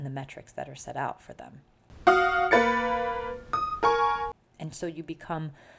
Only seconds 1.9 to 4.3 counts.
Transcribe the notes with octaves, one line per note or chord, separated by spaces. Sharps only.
F#4 F5 D#6 F6
A#3 B4 A6 C#7
D#6
A#4 G#5 C#6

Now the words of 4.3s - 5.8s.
And so you become